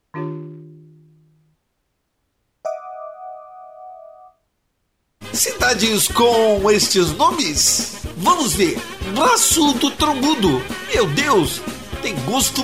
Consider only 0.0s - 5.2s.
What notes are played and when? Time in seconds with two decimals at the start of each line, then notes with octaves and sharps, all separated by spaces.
0.14 D#3 D4 F4 G4 C#5
2.65 D#5 E5 F#5 D6 D#6